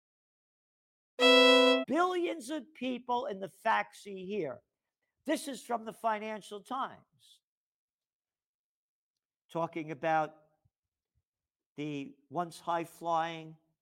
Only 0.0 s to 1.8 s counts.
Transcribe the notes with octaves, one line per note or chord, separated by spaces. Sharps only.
C4 B4 E5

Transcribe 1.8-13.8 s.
billions of people in the facts see here. This is from the Financial Times, talking about the once high flying